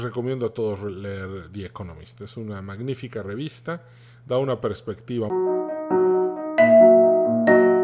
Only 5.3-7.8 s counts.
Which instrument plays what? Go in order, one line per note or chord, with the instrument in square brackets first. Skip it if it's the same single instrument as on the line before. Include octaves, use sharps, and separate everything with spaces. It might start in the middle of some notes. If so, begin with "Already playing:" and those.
Already playing: [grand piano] F#3
D#4
D#4
F#3
D#4
D#4
[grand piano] A#2 [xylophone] E5
[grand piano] F#3
D#4
A#2
[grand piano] F#3 [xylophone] D#5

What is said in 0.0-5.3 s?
recomiendo a todos leer The Economist. Es una magnífica revista, da una perspectiva